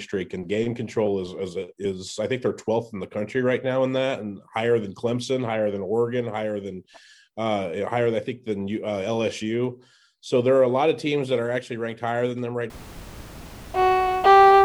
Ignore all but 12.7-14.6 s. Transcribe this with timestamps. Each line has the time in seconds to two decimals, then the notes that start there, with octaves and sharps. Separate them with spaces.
13.75 F#4
14.24 G4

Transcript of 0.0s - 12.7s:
streak. And game control is, is, is, I think they're 12th in the country right now in that, and higher than Clemson, higher than Oregon, higher than, uh, higher, I think, than uh, LSU. So there are a lot of teams that are actually ranked higher than them right